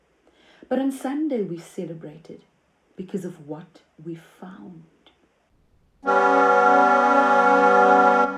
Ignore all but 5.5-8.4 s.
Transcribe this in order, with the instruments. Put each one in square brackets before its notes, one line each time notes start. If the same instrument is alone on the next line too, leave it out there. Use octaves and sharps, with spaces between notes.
[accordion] G3 B3 C#4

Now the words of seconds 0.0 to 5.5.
But on Sunday we celebrated because of what we found.